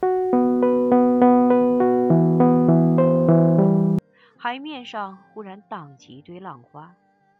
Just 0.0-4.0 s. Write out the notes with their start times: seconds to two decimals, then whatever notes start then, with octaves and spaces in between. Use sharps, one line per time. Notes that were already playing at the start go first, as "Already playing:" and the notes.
0.03 F#4
0.33 B3
0.63 B4
0.91 B3
1.21 B3
1.50 B4
1.80 F#4
2.10 E3
2.40 B3
2.69 E3
2.98 C5
3.29 E3
3.58 G3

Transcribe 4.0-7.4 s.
海面上忽然荡起一堆浪花，